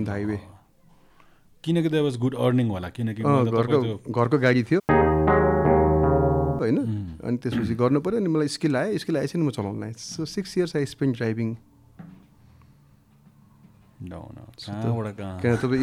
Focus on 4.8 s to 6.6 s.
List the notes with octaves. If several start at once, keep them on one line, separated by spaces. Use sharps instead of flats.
D#2 D#4 G#4
F#3 G#3
D#2
C#3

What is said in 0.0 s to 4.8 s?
in the highway किनकि द्याट वाज गुड अर्निङ होला किनकि घरको घरको गाडी थियो